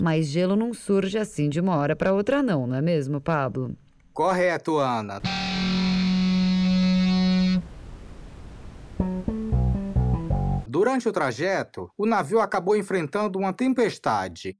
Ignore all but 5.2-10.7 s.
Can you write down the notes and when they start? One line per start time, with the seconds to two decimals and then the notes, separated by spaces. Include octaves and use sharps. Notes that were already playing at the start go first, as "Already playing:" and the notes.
5.25 F#3 G5
9.00 F#3
9.28 A3
9.52 B1
9.75 G3
9.95 B1
10.13 E3
10.30 F#1